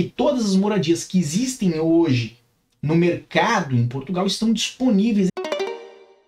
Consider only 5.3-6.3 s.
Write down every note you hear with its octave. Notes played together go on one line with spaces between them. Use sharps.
F#4
D#4
D5
G4
A#4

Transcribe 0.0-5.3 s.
todas as moradias que existem hoje no mercado em Portugal estão disponíveis